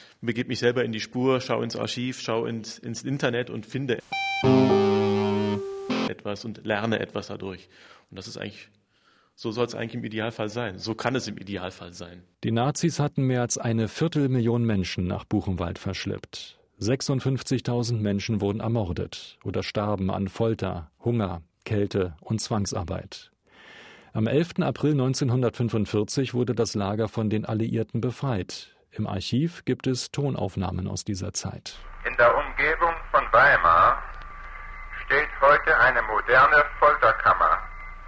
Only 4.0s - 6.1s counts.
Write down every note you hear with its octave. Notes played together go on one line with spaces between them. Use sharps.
G5
G#2 C3
G4
A3 C4